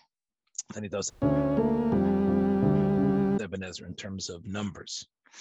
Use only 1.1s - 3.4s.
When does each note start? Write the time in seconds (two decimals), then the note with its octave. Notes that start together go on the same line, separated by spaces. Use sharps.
1.22 D2 C#4
1.57 A3 A#3
1.92 F2 G3
2.27 F2
2.62 D2
2.97 C#3